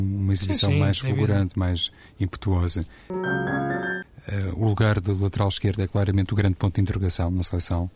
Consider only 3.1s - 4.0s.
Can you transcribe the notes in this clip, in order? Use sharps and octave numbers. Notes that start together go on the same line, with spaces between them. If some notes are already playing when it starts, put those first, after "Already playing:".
Already playing: F#3
C#2 G6
C#2 G#6
F#3 A6
G6